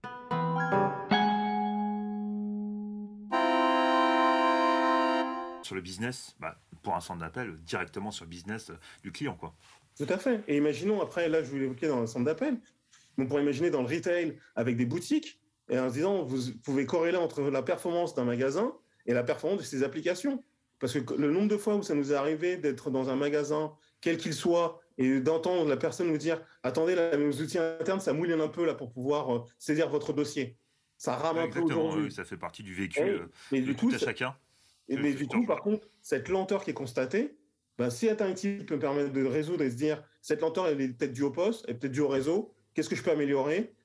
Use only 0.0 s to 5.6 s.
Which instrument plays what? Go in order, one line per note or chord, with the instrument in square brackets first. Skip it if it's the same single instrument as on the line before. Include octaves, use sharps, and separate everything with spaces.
[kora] B3
[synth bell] E3 B5 [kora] B3 C4
[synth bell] G5 F6 G#6
[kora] G2 C#3 [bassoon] G3
[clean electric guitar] G#3 F#5 G#5
[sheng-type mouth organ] C4 E4 F4 G5 A#5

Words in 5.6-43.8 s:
sur le business, bah, pour un centre d'appel, directement sur le business euh, du client, quoi. Tout à fait. Et imaginons, après, là, je vous l'évoquais dans le centre d'appel, on pourrait imaginer dans le retail avec des boutiques, et en se disant, vous pouvez corréler entre la performance d'un magasin et la performance de ses applications. Parce que le nombre de fois où ça nous est arrivé d'être dans un magasin, quel qu'il soit, et d'entendre la personne nous dire Attendez, là, nos outils internes, ça mouline un peu là pour pouvoir euh, saisir votre dossier. Ça rame un peu aujourd'hui. ça fait partie du vécu euh, mais du coup, à chacun. Et mais du coup, par contre, cette lenteur qui est constatée, ben, si Alternative peut permettre de résoudre et se dire cette lenteur, elle est peut-être due au poste, elle est peut-être due au réseau, qu'est-ce que je peux améliorer?